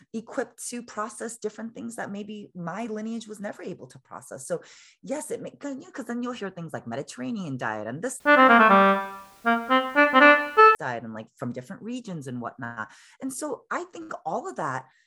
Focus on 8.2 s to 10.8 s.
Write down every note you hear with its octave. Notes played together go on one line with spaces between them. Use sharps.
D4
C4
A#3
A3
G3
A#3
C4
D4
C4
D4
A4